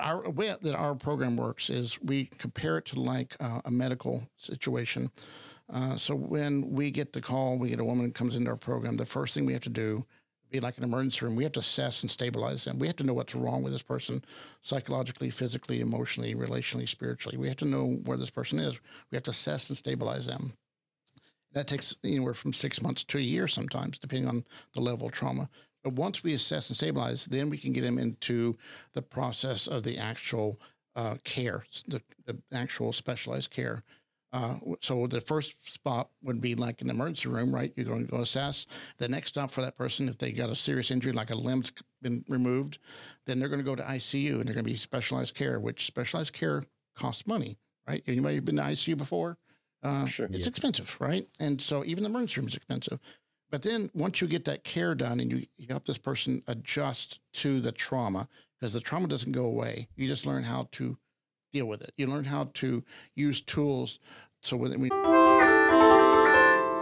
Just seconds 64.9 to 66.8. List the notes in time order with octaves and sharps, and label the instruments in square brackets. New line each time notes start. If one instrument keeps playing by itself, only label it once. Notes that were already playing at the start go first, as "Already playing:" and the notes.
Already playing: [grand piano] G4
E4
[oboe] C5
[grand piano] G4
[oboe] D4 [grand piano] G4
[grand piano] A4
[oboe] C4 [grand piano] E4
[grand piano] A4
G4
[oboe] C4
[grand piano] A4
[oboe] D4
[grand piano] C5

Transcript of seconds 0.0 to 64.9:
our way that our program works is we compare it to like uh, a medical situation. Uh, so when we get the call, we get a woman that comes into our program. The first thing we have to do, be like an emergency room, we have to assess and stabilize them. We have to know what's wrong with this person, psychologically, physically, emotionally, relationally, spiritually. We have to know where this person is. We have to assess and stabilize them. That takes anywhere from six months to a year sometimes, depending on the level of trauma. But once we assess and stabilize, then we can get them into the process of the actual uh, care, the, the actual specialized care. Uh, so the first spot would be like an emergency room, right? You're going to go assess. The next stop for that person, if they got a serious injury, like a limb's been removed, then they're going to go to ICU and they're going to be specialized care, which specialized care costs money, right? Anybody been to ICU before? Uh, Sure. It's expensive, right? And so even the emergency room is expensive. But then once you get that care done and you, you help this person adjust to the trauma, because the trauma doesn't go away, you just learn how to deal with it. You learn how to use tools so when, when